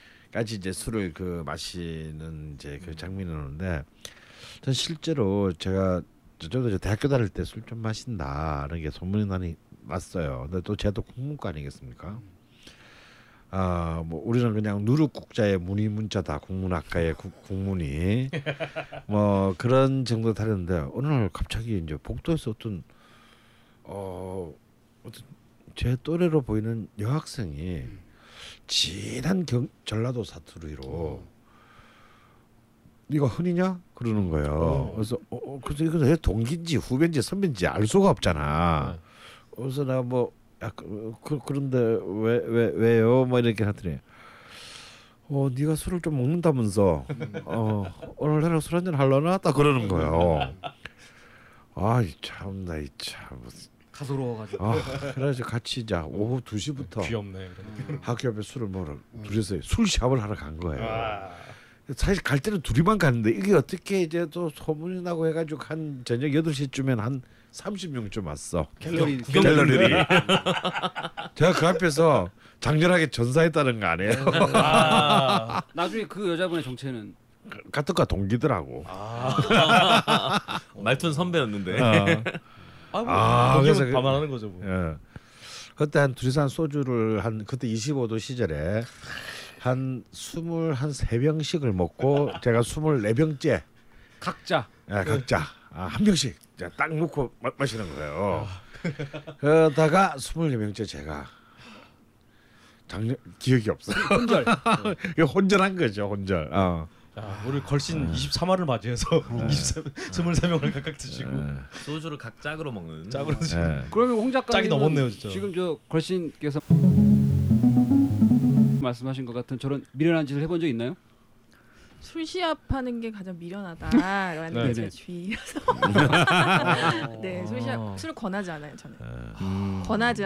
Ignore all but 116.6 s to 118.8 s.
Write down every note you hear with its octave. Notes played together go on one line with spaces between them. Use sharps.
C#3 E3
F#3
F#2
G#3
C#3
F#2
B2 A3
B3
B2
B3
G#2 C#4
G#2
A3
C#3 B3
B3
C#3
A3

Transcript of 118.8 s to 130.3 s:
말씀하신 것 같은 저런 미련한 짓을 해본 적 있나요? 술 시합하는 게 가장 미련하다라는 네. 게제 네네. 주의라서 네, 술 아. 시합 술 권하지 않아요 저는 음. 권하지